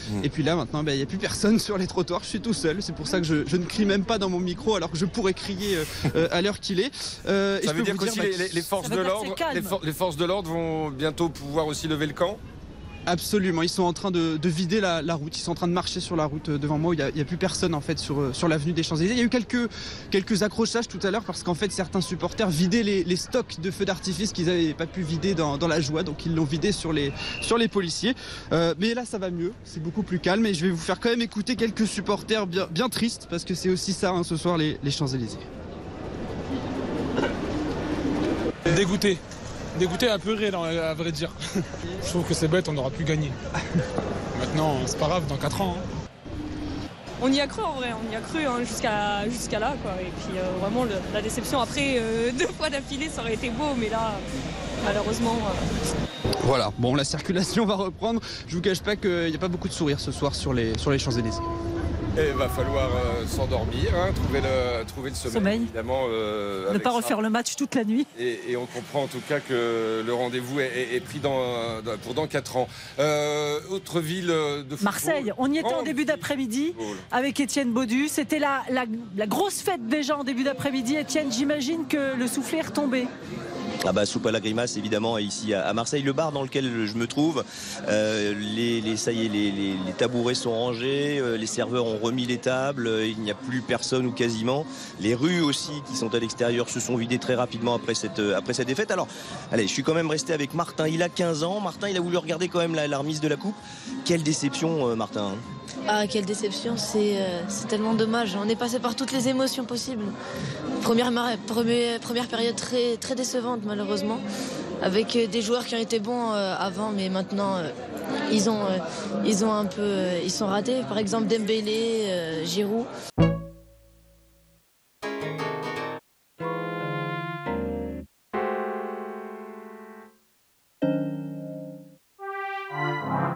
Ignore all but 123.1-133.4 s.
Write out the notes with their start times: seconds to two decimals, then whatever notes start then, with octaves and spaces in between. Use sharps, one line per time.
123.18 A1 E3 C#5
125.02 G#3 C#4 E4 F4 G#4 A#4
125.20 A2 D#3 E3 A#5
125.38 C3 A#3 D#4 F#4 G#4 A4
125.63 B3 D#4 F#4 A#4
125.76 A#2 A#3 C4 A5 A#5
126.40 G#2 E3 F4 B4 B5 C#6
126.81 D3
127.46 D#2 F#3 G#3 A#3 C4 D4 A#5
128.33 G#3 A3 F#4 G4 C5
130.82 D#3 F#3 C#4 D4 C5 D#5
132.18 G4
132.67 D3 F4 B5 B6
132.98 G#2 C#3 E3 F3 C4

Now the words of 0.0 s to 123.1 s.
Mm. Et puis là, maintenant, bah, il n'y a plus personne sur les trottoirs. Je suis tout seul. C'est pour ça que je, je ne crie même pas dans mon micro, alors que je pourrais crier euh, euh, à l'heure qu'il est. Euh, Ça veut dire qu'aussi bah, les, les- les forces Ça veut de dire que l'ordre, les, for- les forces de l'ordre vont bientôt pouvoir aussi lever le camp? Absolument, ils sont en train de, de vider la, route, ils sont en train de marcher sur la route euh, devant moi, il n'y a, plus personne en fait sur, euh, sur l'avenue des Champs-Élysées. Il y a eu quelques, accrochages tout à l'heure parce qu'en fait certains supporters vidaient les, stocks de feux d'artifice qu'ils n'avaient pas pu vider dans, la joie, donc ils l'ont vidé sur les, policiers. Euh, mais là ça va mieux, c'est beaucoup plus calme et je vais vous faire quand même écouter quelques supporters bien, bien tristes parce que c'est aussi ça hein, ce soir les, les Champs-Élysées. Dégoûté. Dégoûté, apeuré, là, à vrai dire. Je trouve que c'est bête, on n'aura plus gagné. Maintenant, c'est pas grave, dans 4 ans. hein. On y a cru en vrai, on y a cru hein, jusqu'à jusqu'à là quoi. Et puis euh, vraiment le- la déception après euh, deux fois d'affilée ça aurait été beau mais là malheureusement euh, Voilà, bon la circulation va reprendre, je vous cache pas qu'il n'y a pas beaucoup de sourires ce soir sur les, sur les Champs-Élysées. Et il va falloir euh, s'endormir, hein, trouver, le, trouver le sommeil, Sommeil. évidemment. euh, Ne pas ça. refaire le match toute la nuit. Et, et on comprend en tout cas que le rendez-vous est, est- est pris dans, pour dans 4 ans. Euh, autre ville de football. Marseille, on y était en début d'après-midi avec Étienne Baudu. C'était la, la, la grosse fête déjà en début d'après-midi. Étienne, j'imagine que le soufflet est retombé. Ah bah soupe à la grimace évidemment ici à Marseille. Le bar dans lequel je me trouve euh, les, les ça y est les, les- tabourets sont rangés euh, les serveurs ont remis les tables euh, il n'y a plus personne ou quasiment. Les rues aussi qui sont à l'extérieur se sont vidées très rapidement après cette après cette défaite. Alors allez je suis quand même resté avec Martin. Il a 15 ans. Martin il a voulu regarder quand même la, remise de la coupe. Quelle déception Martin hein. Ah, quelle déception, c'est euh, tellement dommage. On est passé par toutes les émotions possibles. Première, première, première période très, très décevante, malheureusement, avec euh, des joueurs qui ont été bons euh, avant, mais maintenant, euh, ils, ont, ils ont un peu. ils sont ratés. Par exemple, Dembélé, Giroud.